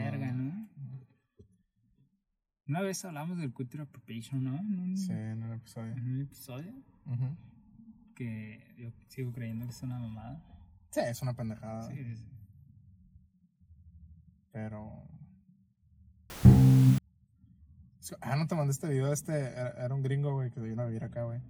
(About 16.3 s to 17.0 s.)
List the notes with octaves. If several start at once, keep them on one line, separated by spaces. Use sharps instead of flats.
C3 G3